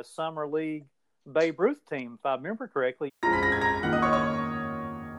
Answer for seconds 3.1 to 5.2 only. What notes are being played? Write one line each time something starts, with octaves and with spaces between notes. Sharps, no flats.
F2 F3 G#3 C#4 F4 A#5 A#6
B5 B6
A#6
G#6
A#5 A#6
D#3 A#3 F4 F#5 F#6
D#5 D#6
C#5 C#6
C#5 C#6